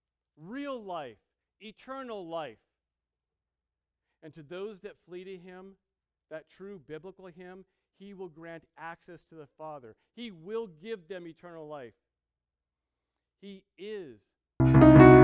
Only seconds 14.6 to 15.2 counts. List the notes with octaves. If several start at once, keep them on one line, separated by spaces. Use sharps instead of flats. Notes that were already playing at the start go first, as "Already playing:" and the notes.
Already playing: C2
C2
D#4
C2 F#4